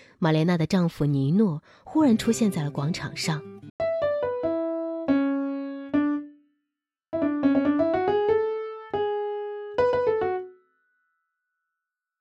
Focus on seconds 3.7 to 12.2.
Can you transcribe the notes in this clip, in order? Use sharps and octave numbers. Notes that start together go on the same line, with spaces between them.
E5
D5
B4
E4
C#4
D4
E4
D4
C#4
C#4
D4
E4
F#4
G#4
A4
G#4
B4
B4
A4
F#4